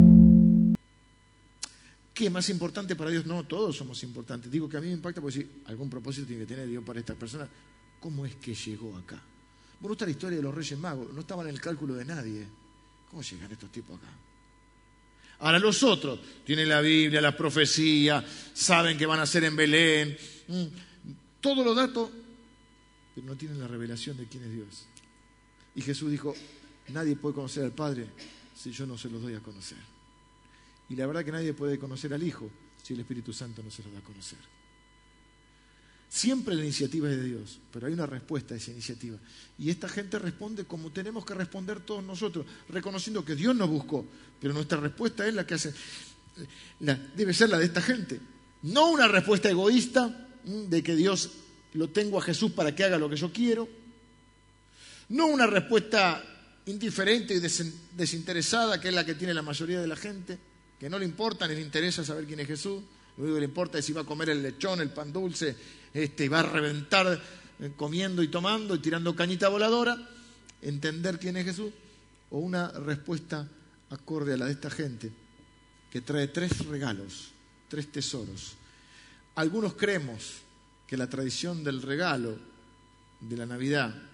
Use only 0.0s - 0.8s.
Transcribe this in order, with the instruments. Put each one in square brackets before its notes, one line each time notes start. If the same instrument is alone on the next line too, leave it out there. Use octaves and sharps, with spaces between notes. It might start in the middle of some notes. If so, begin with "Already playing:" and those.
Already playing: [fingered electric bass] C#2 F3 A3